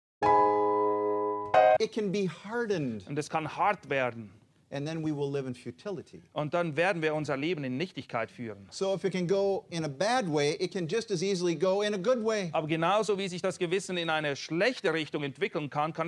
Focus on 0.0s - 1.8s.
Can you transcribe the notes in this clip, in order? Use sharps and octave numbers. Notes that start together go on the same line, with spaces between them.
G#2 G#5 B5
C5 D#5 F#5